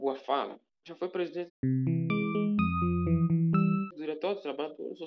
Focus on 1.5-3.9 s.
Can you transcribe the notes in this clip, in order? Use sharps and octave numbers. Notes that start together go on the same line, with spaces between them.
C3
E3
G#3 D6
G#3
F2 D#6
F3
E3
E3
G3 E6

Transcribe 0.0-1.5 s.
boa fala. Já foi presidente